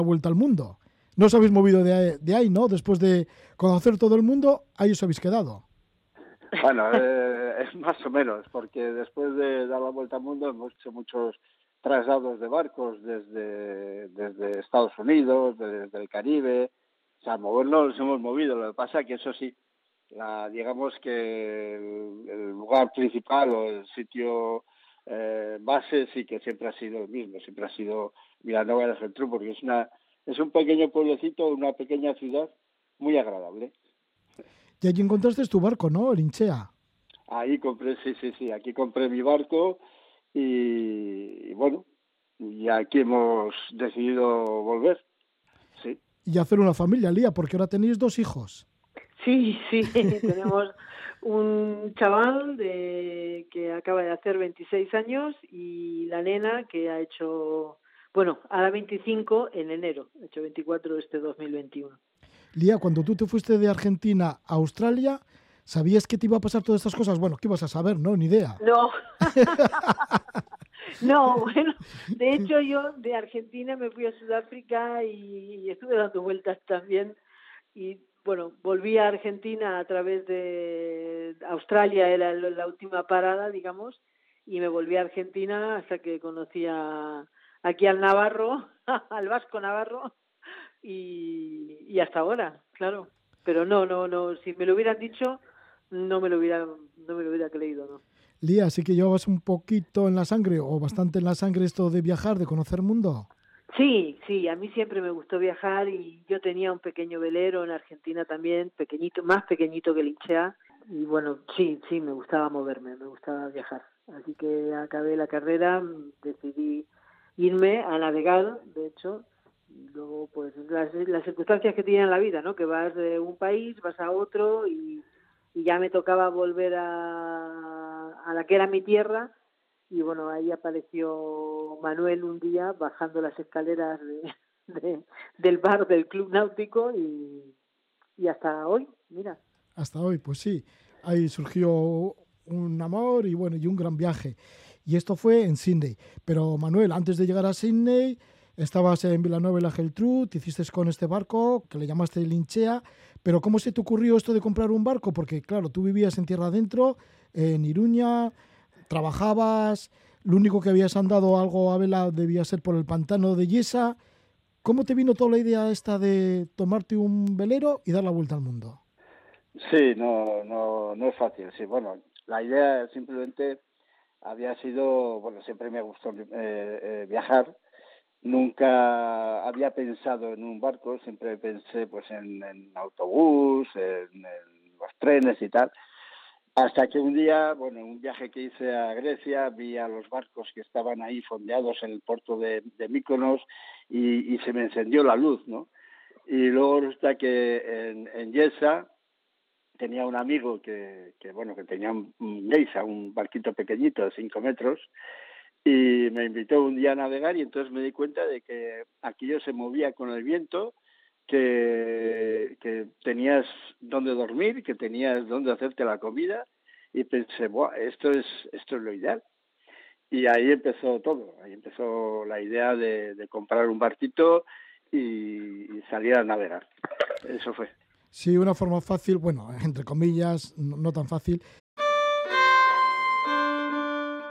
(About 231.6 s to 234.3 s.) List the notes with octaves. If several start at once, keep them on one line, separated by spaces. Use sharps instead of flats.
D5
F#4 C5
C6
D4 C5
D4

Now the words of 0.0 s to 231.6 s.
vuelta al mundo. No os habéis movido de, ahí, ¿no? Después de conocer todo el mundo, ahí os habéis quedado. Bueno, eh, es más o menos, porque después de dar la vuelta al mundo hemos hecho muchos traslados de barcos desde, desde Estados Unidos, desde el Caribe. O sea, movernos nos hemos movido. Lo que pasa es que eso sí, la, digamos que el lugar principal o el sitio eh, base sí que siempre ha sido el mismo, siempre ha sido Vilanova de Geltrú, porque es una es un pequeño pueblecito, una pequeña ciudad muy agradable. Y allí encontraste tu barco, ¿no? El. Ahí compré, sí, sí, sí, aquí compré mi barco y, bueno, y aquí hemos decidido volver, sí. Y hacer una familia, Lía, porque ahora tenéis dos hijos. Sí, sí, tenemos un chaval de, que acaba de hacer 26 años y la nena que ha hecho, bueno, ahora 25 en enero, ha hecho 24 este 2021. Lía, cuando tú te fuiste de Argentina a Australia, ¿sabías que te iba a pasar todas estas cosas? Bueno, ¿qué ibas a saber? No, ni idea. No. no, bueno, de hecho yo de Argentina me fui a Sudáfrica y estuve dando vueltas también y bueno, volví a Argentina a través de Australia, era la última parada, digamos, y me volví a Argentina hasta que conocí aquí al Navarro, al Vasco Navarro, y, y hasta ahora, claro. Pero no, no, no, si me lo hubieran dicho, no me lo hubiera, no me lo hubiera creído, ¿no? Lía, ¿sí que llevabas un poquito en la sangre o bastante en la sangre esto de viajar, de conocer mundo? Sí, sí, a mí siempre me gustó viajar y yo tenía un pequeño velero en Argentina también, pequeñito, más pequeñito que el y bueno, sí, sí, me gustaba moverme, me gustaba viajar. Así que acabé la carrera, decidí irme a navegar, de hecho, luego pues las, las circunstancias que tiene en la vida, ¿no? Que vas de un país, vas a otro y, y ya me tocaba volver a, a la que era mi tierra y bueno, ahí apareció Manuel un día bajando las escaleras de, del bar del Club Náutico y, y hasta hoy, mira. Hasta hoy, pues sí. Ahí surgió un amor y bueno, y un gran viaje. Y esto fue en Sydney. Pero Manuel, antes de llegar a Sydney, estabas en Villanueva y la Geltrú, te hiciste con este barco que le llamaste Linchea. Pero ¿cómo se te ocurrió esto de comprar un barco? Porque claro, tú vivías en tierra adentro, en Iruña, trabajabas, lo único que habías andado algo a vela debía ser por el pantano de Yesa. ¿Cómo te vino toda la idea esta de tomarte un velero y dar la vuelta al mundo? Sí, no, no, no es fácil. Sí, bueno, la idea simplemente había sido, bueno, siempre me gustó eh, eh, viajar. Nunca había pensado en un barco, siempre pensé pues en, en autobús, en, los trenes y tal. Hasta que un día, bueno, en un viaje que hice a Grecia, vi a los barcos que estaban ahí fondeados en el puerto de, de Míconos y, se me encendió la luz, ¿no? Y luego resulta que en, en Yesa tenía un amigo que, que bueno, que tenía un, un un barquito pequeñito de cinco metros, y me invitó un día a navegar y entonces me di cuenta de que aquello se movía con el viento que, que tenías donde dormir, que tenías donde hacerte la comida y pensé, Buah, esto es esto es lo ideal. Y ahí empezó todo, ahí empezó la idea de, de comprar un barquito y, y, salir a navegar. Eso fue. Sí, una forma fácil, bueno, entre comillas, no, no tan fácil,